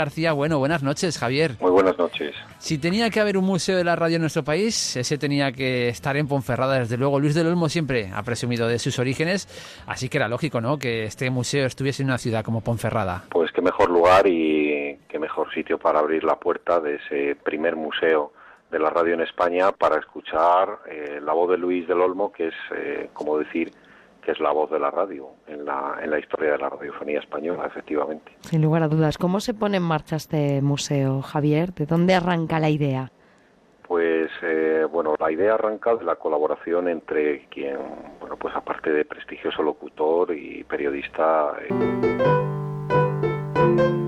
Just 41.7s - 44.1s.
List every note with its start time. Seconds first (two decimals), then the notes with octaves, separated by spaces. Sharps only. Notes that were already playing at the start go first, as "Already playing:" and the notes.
Already playing: B2 G3
41.81 A4
42.03 A4
42.19 C5
42.24 D3 G3 B4
42.90 D3 G3 B4
43.23 A4
43.56 D3 F3 A3 B4
43.78 C5